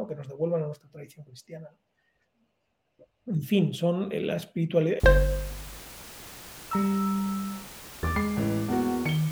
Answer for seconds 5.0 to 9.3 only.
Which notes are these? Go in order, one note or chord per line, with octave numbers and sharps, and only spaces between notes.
G1 C5
G3 A#5 E6
E2 D6 A6
G#3 C7
A1 E3
E2 A#3 F#4
D#3 C#7 G7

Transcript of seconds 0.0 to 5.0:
que nos devuelvan a nuestra tradición cristiana. En fin, son la espiritualidad.